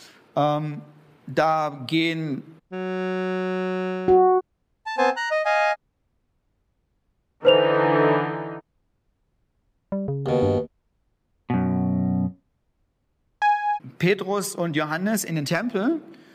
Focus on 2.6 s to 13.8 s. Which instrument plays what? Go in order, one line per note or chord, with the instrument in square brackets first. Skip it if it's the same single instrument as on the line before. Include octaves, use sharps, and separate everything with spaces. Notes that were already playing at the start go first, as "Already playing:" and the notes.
[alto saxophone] F#3
[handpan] F#4
[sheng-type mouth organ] A5
B3 C4 C5 G#5 A5
A#5 F#6
D#5
D#5 F5 G#5
[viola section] D3 E3 D#4 [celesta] B4 C5 F7
[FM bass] G3
C#3
[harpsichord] D#2 B2
[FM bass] G2
[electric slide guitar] F#2 B2
[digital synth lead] G#5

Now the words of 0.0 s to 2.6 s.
Ähm, da gehen